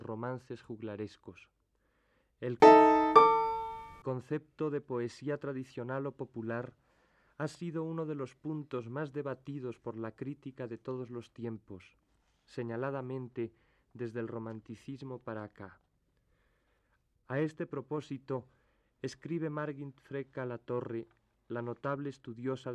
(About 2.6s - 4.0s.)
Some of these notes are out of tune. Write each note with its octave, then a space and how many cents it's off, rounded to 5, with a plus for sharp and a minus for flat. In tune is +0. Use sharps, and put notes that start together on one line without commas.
D#4 +10 A4 +5 E5 +0
A4 +35 D6 +0